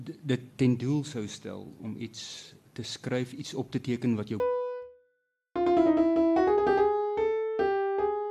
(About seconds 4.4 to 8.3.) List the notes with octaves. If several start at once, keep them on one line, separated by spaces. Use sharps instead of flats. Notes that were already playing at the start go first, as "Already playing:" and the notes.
Already playing: B4
F4
F4
E4
D#4
E4
E4
F#4
G#4
G#4
G4
G#4
A4
G4
G#4